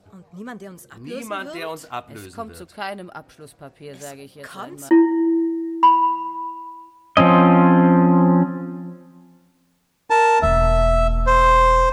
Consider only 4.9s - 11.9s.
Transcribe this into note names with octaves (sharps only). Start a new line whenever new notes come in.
E4
B5
F3 C4 C#4 D#5
A#4 A5
E1 A#3 E5
C5